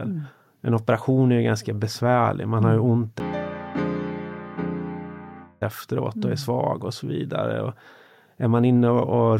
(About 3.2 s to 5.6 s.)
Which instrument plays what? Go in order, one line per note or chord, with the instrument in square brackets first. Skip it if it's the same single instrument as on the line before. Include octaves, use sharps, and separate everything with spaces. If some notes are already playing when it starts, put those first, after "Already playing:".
Already playing: [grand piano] F2 D3 F3 G#3
D5
F2 D3 F3 G#3
F2 D3 F3 G#3